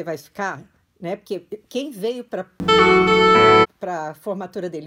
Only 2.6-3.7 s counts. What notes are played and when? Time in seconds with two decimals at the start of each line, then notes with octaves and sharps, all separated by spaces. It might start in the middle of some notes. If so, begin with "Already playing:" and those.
Already playing: F#2 E3 A3
2.68 A4
2.79 F#4
3.07 A4
3.35 A2 F#3 B3 E4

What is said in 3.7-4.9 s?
para a formatura dele.